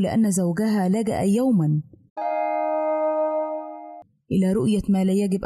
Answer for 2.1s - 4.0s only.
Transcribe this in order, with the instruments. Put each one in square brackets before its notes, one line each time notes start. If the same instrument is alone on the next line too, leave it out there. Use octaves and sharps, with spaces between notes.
[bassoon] D#4 [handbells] F5 G#5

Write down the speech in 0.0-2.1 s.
لأن زوجها لجأ يوما